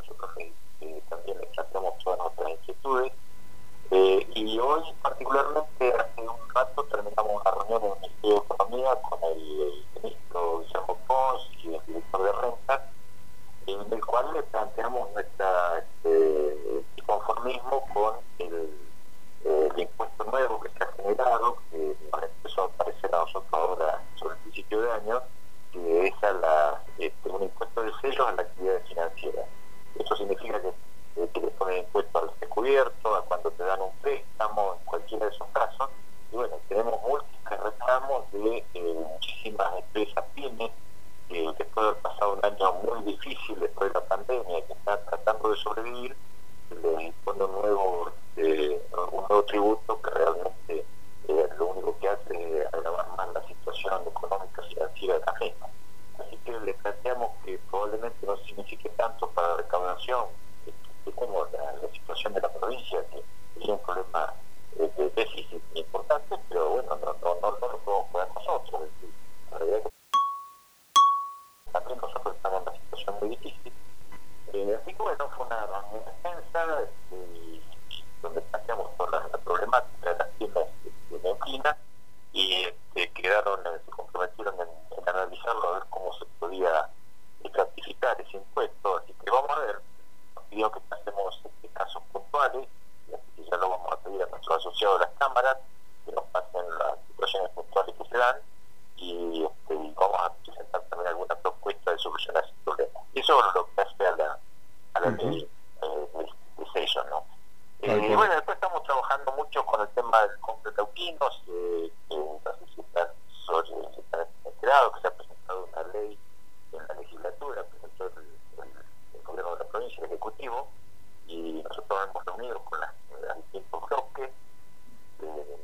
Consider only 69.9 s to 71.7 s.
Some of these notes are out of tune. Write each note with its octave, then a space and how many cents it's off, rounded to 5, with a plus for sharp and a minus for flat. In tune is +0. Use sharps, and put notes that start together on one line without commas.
C#6 +5
C#6 +10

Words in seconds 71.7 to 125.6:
también nosotros estamos en una situación muy difícil. Eh, así que bueno, fue una reunión extensa este, donde planteamos toda la, problemática de las tiendas de Neuquina y este, quedaron, eh, se comprometieron en, analizarlo a ver cómo se podía gratificar ese impuesto. Así que vamos a ver, nos pidió que pasemos este, casos puntuales, y así ya lo vamos a pedir a nuestros asociados de las cámaras, que nos pasen las situaciones puntuales que se dan y, este, vamos a presentar también alguna propuesta de solucionar ese problema. Y eso es lo que hace a la, a la ley eh, de, de sello, ¿no? Eh, y bueno, después estamos trabajando mucho con el tema del compra de tauquinos, eh, no sé si están, si están enterados que se ha presentado una ley en la legislatura, presentó el, el, gobierno de la provincia, el Ejecutivo, y nosotros hemos reunido con las, los distintos bloques de